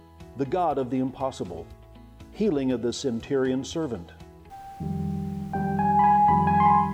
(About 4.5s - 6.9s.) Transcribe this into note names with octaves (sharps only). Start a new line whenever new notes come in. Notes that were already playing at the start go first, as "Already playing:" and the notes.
Already playing: G5
F2 D#3 G3
F2 D#3 G3 G5
G#5
B5
G#5
F2 D#3 G3 B5
G#5
C6
B5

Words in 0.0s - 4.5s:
The God of the Impossible, Healing of the Centurion Servant,